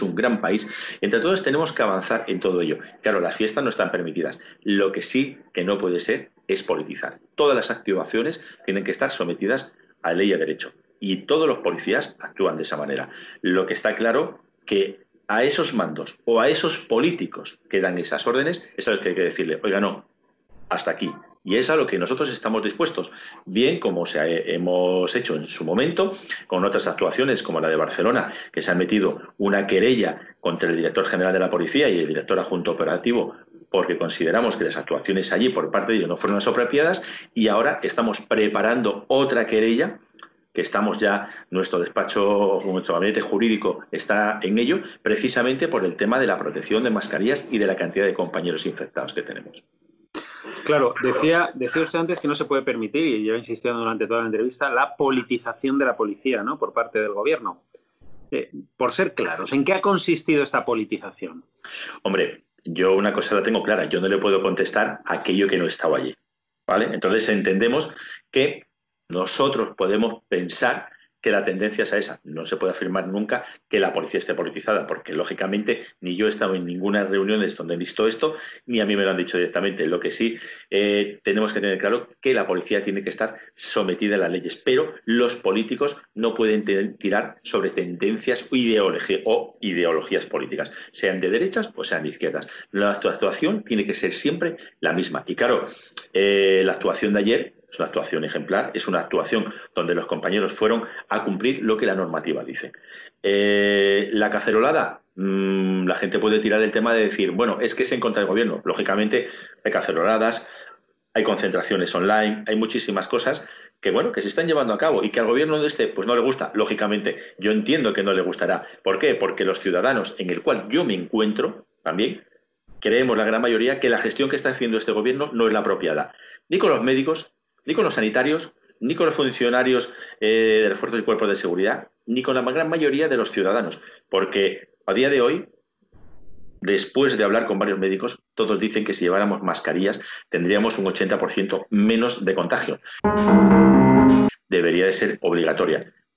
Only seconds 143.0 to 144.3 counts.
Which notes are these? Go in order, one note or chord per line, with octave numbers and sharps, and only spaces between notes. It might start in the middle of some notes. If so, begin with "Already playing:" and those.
G#3
C2
C2
C3
G#3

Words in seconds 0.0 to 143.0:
un gran país. Entre todos tenemos que avanzar en todo ello. Claro, las fiestas no están permitidas. Lo que sí que no puede ser es politizar. Todas las activaciones tienen que estar sometidas a ley y a derecho. Y todos los policías actúan de esa manera. Lo que está claro que a esos mandos o a esos políticos que dan esas órdenes es a los que hay que decirle, oiga, no, hasta aquí. Y es a lo que nosotros estamos dispuestos, bien como se hemos hecho en su momento, con otras actuaciones como la de Barcelona, que se ha metido una querella contra el director general de la policía y el director adjunto operativo porque consideramos que las actuaciones allí por parte de ellos no fueron las apropiadas y ahora estamos preparando otra querella que estamos ya, nuestro despacho, nuestro gabinete jurídico está en ello, precisamente por el tema de la protección de mascarillas y de la cantidad de compañeros infectados que tenemos. Claro, decía, decía usted antes que no se puede permitir, y yo he insistido durante toda la entrevista, la politización de la policía ¿no? por parte del gobierno. Eh, por ser claros, ¿en qué ha consistido esta politización? Hombre, yo una cosa la tengo clara, yo no le puedo contestar aquello que no estaba allí. ¿vale? Entonces entendemos que nosotros podemos pensar que la tendencia es a esa. No se puede afirmar nunca que la policía esté politizada, porque lógicamente ni yo he estado en ninguna reuniones donde he visto esto, ni a mí me lo han dicho directamente. Lo que sí eh, tenemos que tener claro que la policía tiene que estar sometida a las leyes, pero los políticos no pueden tirar sobre tendencias o, o ideologías políticas, sean de derechas o sean de izquierdas. La actuación tiene que ser siempre la misma. Y claro, eh, la actuación de ayer es una actuación ejemplar, es una actuación donde los compañeros fueron a cumplir lo que la normativa dice. Eh, la cacerolada, mm, la gente puede tirar el tema de decir, bueno, es que es en contra del gobierno. Lógicamente, hay caceroladas, hay concentraciones online, hay muchísimas cosas que bueno, que se están llevando a cabo y que al gobierno de este pues no le gusta, lógicamente, yo entiendo que no le gustará. ¿Por qué? Porque los ciudadanos en el cual yo me encuentro también creemos la gran mayoría que la gestión que está haciendo este gobierno no es la apropiada, ni con los médicos, ni con los sanitarios, ni con los funcionarios eh, de los fuerzas y cuerpos de seguridad, ni con la gran mayoría de los ciudadanos. Porque a día de hoy, después de hablar con varios médicos, todos dicen que si lleváramos mascarillas tendríamos un 80% menos de contagio.